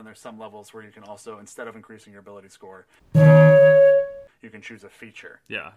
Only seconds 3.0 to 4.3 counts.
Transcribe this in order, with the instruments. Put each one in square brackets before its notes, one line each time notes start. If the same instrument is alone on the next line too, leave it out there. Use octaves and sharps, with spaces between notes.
[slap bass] D#3 [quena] C#5